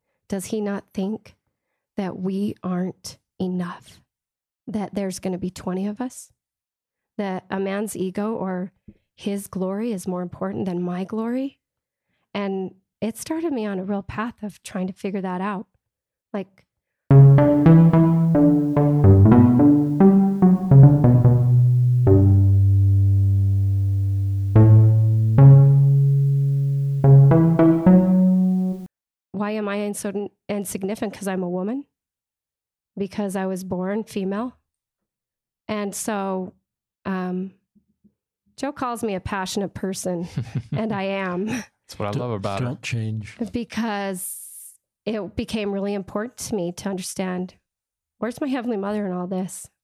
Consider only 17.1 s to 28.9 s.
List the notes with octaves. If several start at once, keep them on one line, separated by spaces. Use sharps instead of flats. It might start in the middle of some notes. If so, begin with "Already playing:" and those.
C#3
D3
E3
E3
D3
D3
G2
A2
B2
D3
G3
F#3
C#3
D3
B2
B2
G2
A2
C#3
C#3
E3
E3
F#3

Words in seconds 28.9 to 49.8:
why am I so insignificant? Because I'm a woman? Because I was born female? And so um, Joe calls me a passionate person, and I am That's what I love about her. Don't change. because it became really important to me to understand where's my Heavenly Mother in all this?